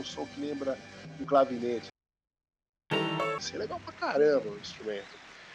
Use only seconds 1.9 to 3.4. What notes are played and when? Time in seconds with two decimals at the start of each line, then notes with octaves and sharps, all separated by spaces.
2.91 D#3 E3 G3 A4 A#5
3.20 A4 C#5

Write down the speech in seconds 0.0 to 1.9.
um som que lembra um clavinete.